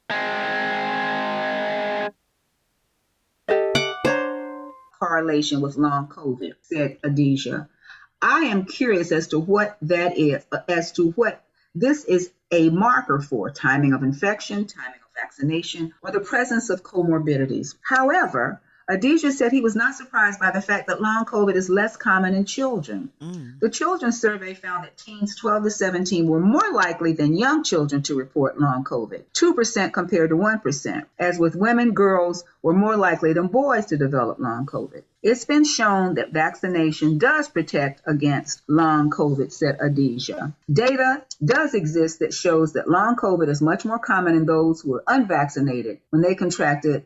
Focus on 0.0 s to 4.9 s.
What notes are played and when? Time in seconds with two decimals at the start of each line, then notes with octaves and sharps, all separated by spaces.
0.11 G#3 C4
3.48 G4 A4 D#5
3.75 F#5 D6
4.05 D4 C5 C#5 A#5